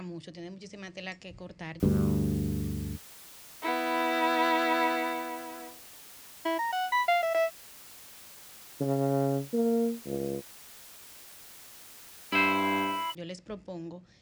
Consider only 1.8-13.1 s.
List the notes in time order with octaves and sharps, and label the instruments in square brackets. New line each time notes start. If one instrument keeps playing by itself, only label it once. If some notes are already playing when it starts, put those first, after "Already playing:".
[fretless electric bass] D2 G2
[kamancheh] B3 E4
[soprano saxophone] E4
A#5
F#5
B5
F5
E5
E5
[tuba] C#3
A#3
C#2
[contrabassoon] G2 [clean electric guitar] E4 C5 [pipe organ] B5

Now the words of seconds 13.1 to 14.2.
Yo les propongo